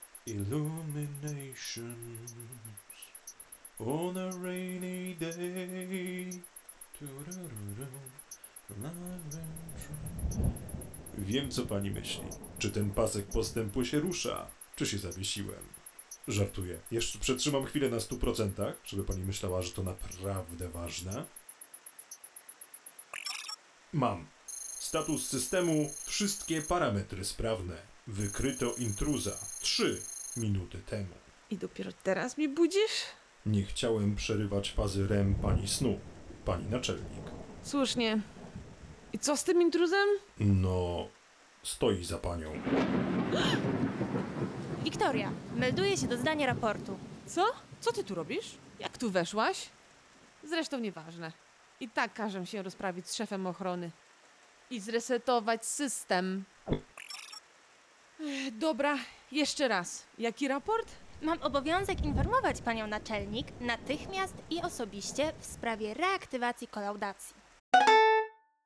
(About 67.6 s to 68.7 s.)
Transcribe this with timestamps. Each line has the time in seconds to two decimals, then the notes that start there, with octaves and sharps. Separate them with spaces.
67.74 F#5
67.80 G#5
67.87 A4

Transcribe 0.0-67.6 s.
Illuminations on a rainy day. Wiem, co pani myśli. Czy ten pasek postępu się rusza? Czy się zawiesiłem? Żartuję. Jeszcze przetrzymam chwilę na 100%, żeby pani myślała, że to naprawdę ważne. Mam. Status systemu. Wszystkie parametry sprawne. Wykryto intruza. 3 minuty temu. I dopiero teraz mi budzisz? Nie chciałem przerywać fazy REM pani snu, pani naczelnik. Słusznie. I co z tym intruzem? No, stoi za panią. Wiktoria, melduje się do zdania raportu. Co? Co ty tu robisz? Jak tu weszłaś? Zresztą nieważne. I tak każę się rozprawić z szefem ochrony. I zresetować system. Dobra, jeszcze raz. Jaki raport? Mam obowiązek informować panią naczelnik natychmiast i osobiście w sprawie reaktywacji kolaudacji.